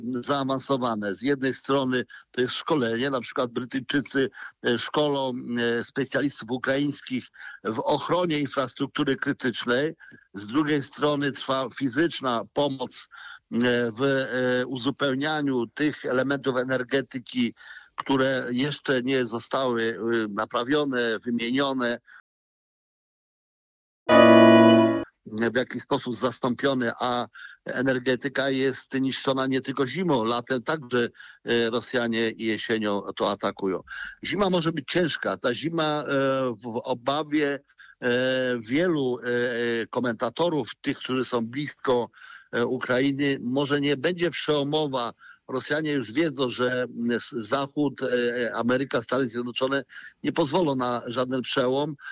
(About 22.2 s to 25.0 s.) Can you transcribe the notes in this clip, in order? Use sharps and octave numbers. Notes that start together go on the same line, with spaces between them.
A#2 C#4 E4 B4 D5 D#5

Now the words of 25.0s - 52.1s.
w jakiś sposób zastąpione, a energetyka jest niszczona nie tylko zimą, latem także Rosjanie jesienią to atakują. Zima może być ciężka. Ta zima w obawie wielu komentatorów, tych, którzy są blisko Ukrainy może nie będzie przełomowa. Rosjanie już wiedzą, że Zachód, e, Ameryka, Stany Zjednoczone nie pozwolą na żaden przełom.